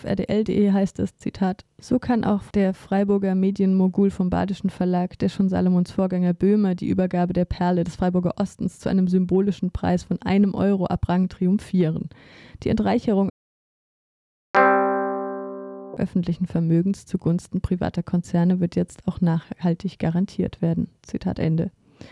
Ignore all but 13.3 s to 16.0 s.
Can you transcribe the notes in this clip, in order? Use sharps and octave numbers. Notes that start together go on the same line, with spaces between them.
G3 C4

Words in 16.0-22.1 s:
öffentlichen Vermögens zugunsten privater Konzerne wird jetzt auch nachhaltig garantiert werden. Zitat Ende.